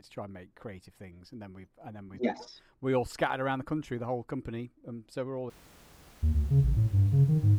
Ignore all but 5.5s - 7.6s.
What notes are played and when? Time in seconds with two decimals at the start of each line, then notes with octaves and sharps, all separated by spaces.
6.22 D#2
6.34 D2
6.50 C#3
6.63 A1
6.76 A2
6.93 G2
7.12 C#3
7.28 D#3
7.43 G#2